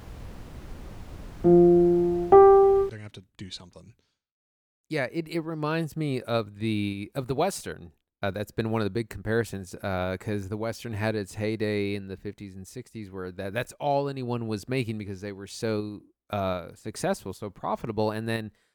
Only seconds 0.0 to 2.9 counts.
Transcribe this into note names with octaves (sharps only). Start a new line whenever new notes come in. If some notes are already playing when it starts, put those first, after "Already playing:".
F3
G4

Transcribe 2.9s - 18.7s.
They're gonna have to do something. Yeah, it, it reminds me of the of the western. Uh, that's been one of the big comparisons because the western had its heyday in the 50s and 60s, where that that's all anyone was making because they were so uh, successful, so profitable, and then